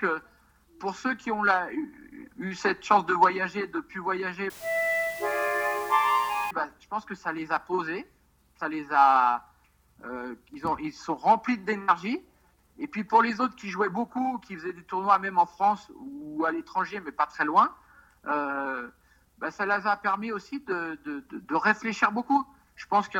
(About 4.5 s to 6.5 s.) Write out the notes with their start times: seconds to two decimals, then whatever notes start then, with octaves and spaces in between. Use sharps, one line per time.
4.60 E5
5.19 F4 G#4 D5
5.89 A5 A#5 C6 D6
6.04 A#5
6.26 G#5